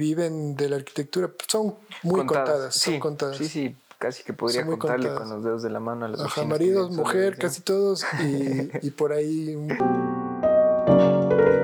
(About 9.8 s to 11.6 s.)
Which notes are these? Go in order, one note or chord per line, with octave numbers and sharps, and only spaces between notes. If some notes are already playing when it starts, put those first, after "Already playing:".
Already playing: B2 F#3 A3 C4 F#4 G4
D#5
C#3 F#3 A#3 C#4 D5
B4
A#4
B4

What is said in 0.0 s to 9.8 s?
viven de la arquitectura. Son muy contadas, Sí, son contadas. Sí, sí, casi que podría contarle contadas. con los dedos de la mano a las Ajá, maridos, mujer, casi todos y, y por ahí un